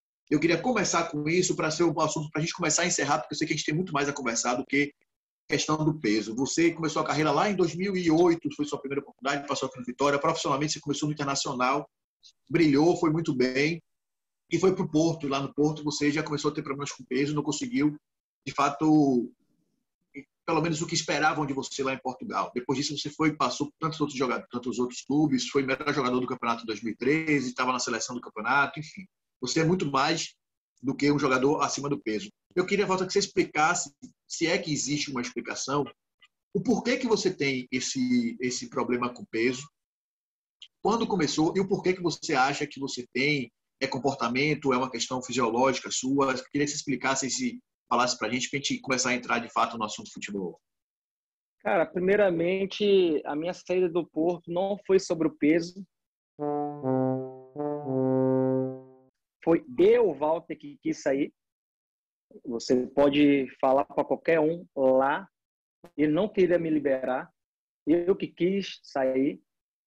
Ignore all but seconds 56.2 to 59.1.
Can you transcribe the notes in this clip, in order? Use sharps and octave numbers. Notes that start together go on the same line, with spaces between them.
D3
C3
D3
C3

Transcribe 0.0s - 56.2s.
Eu queria começar com isso para ser um assunto para a gente começar a encerrar, porque eu sei que a gente tem muito mais a conversar do que questão do peso. Você começou a carreira lá em 2008, foi sua primeira oportunidade, passou no Vitória. Profissionalmente, você começou no Internacional, brilhou, foi muito bem, e foi para o Porto. Lá no Porto, você já começou a ter problemas com peso, não conseguiu, de fato, pelo menos o que esperavam de você lá em Portugal. Depois disso, você foi passou por tantos outros jogadores, tantos outros clubes, foi melhor jogador do campeonato em 2013, estava na seleção do campeonato, enfim. Você é muito mais do que um jogador acima do peso. Eu queria, Walter, que você explicasse, se é que existe uma explicação, o porquê que você tem esse, esse problema com peso, quando começou e o porquê que você acha que você tem, é comportamento, é uma questão fisiológica sua. Eu queria que você explicasse e falasse para a gente, para a gente começar a entrar de fato no assunto futebol. Cara, primeiramente, a minha saída do Porto não foi sobre o peso,